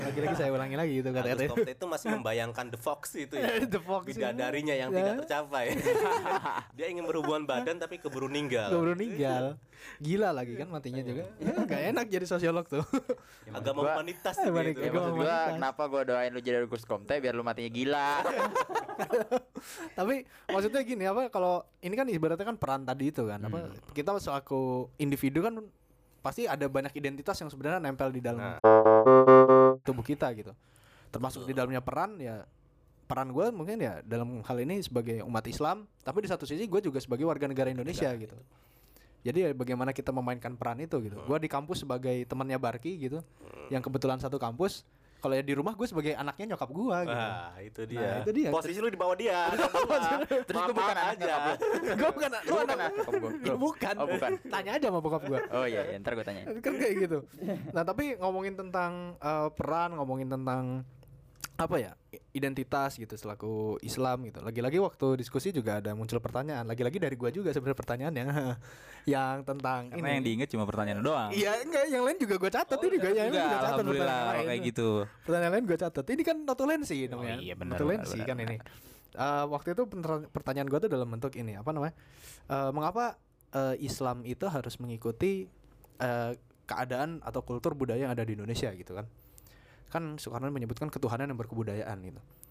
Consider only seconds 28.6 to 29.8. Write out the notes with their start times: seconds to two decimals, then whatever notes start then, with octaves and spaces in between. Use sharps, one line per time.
28.64 A2
28.85 A2
29.05 C3
29.27 C3
29.48 C3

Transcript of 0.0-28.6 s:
Lagi-lagi saya ulangi lagi itu Agus kata-kata. Komte itu masih membayangkan The Fox itu ya The Fox itu. Bidadarinya yang Ya. tidak tercapai Dia ingin berhubungan badan tapi keburu ninggal baru ninggal. Gila lagi kan matinya juga. Ya, gak enak jadi sosiolog tuh. Agama Gua- humanitas gitu. Ya maksud gua Humanitas. kenapa gua doain lu jadi August Komte biar lu matinya gila. Tapi maksudnya gini apa kalau ini kan ibaratnya kan peran tadi itu kan apa kita selaku individu kan pasti ada banyak identitas yang sebenarnya nempel di dalam Nah.